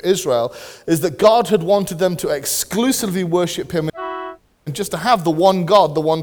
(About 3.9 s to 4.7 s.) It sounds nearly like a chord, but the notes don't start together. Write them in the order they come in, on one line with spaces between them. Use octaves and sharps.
E5 F#4 E4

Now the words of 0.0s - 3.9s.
Israel is that God had wanted them to exclusively worship Him